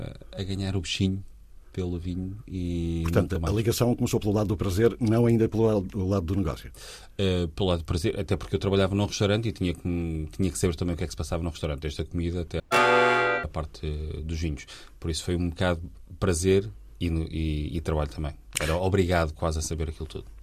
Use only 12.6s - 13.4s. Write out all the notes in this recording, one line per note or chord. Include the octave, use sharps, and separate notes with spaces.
B2 B3 D4 F4 G4 G#4 F5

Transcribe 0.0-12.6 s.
a, a ganhar o bichinho pelo vinho e Portanto, a ligação começou pelo lado do prazer, não ainda pelo lado, lado do negócio. Uh, pelo lado do prazer, até porque eu trabalhava num restaurante e tinha que, tinha que saber também o que é que se passava no restaurante, desde a comida até